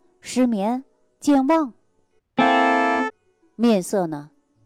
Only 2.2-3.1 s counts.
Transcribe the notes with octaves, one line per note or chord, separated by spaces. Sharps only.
A#3 C4 E4 A4 F5 G5 G#5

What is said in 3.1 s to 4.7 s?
面色呢。